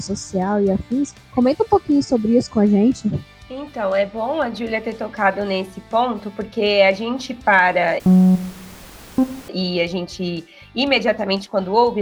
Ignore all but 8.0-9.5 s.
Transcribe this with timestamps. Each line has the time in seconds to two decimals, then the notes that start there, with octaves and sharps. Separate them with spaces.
8.06 F#3
9.18 C4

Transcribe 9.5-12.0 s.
e a gente imediatamente, quando ouve